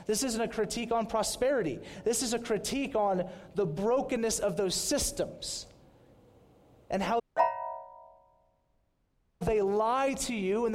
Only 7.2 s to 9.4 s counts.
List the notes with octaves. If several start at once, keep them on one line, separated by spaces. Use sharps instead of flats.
C#5 D#5 E5 F#5 A#5 B5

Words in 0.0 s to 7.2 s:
This isn't a critique on prosperity. This is a critique on the brokenness of those systems and how